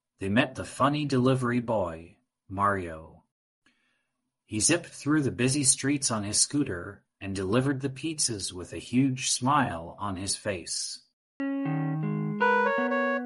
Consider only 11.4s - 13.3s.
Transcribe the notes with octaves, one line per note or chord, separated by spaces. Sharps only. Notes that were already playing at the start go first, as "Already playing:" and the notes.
Already playing: C#4
D#3
G#3
A#4 B4
C#5
B3
C#5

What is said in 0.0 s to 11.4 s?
they met the funny delivery boy, Mario. He zipped through the busy streets on his scooter and delivered the pizzas with a huge smile on his face.